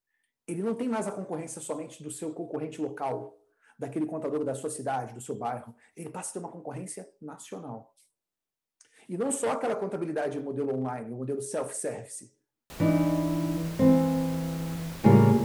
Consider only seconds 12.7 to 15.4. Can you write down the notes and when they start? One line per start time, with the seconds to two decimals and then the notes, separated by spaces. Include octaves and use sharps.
12.80 E3 D4 D#4
13.79 E3 C4
15.04 A2 C#3 G3 A#3 F4